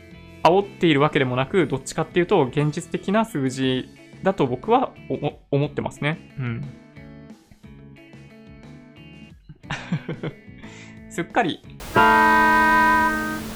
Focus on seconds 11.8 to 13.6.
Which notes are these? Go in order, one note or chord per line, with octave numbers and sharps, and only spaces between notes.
A3 D#4 F5 B5